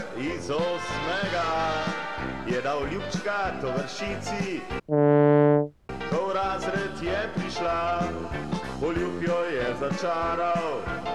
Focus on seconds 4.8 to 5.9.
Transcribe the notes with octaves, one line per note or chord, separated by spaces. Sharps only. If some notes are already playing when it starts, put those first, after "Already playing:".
D3